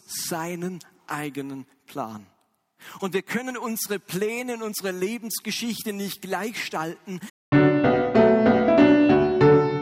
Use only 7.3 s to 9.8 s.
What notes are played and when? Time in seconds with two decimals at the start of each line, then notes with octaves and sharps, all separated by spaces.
7.52 D3 F#3 D4
7.84 B1 B3
8.15 B2 F#3 A3
8.46 B1 B3
8.68 E4
8.77 B2 F#3 D4
9.09 D2 F#4
9.41 D3 F#3 A4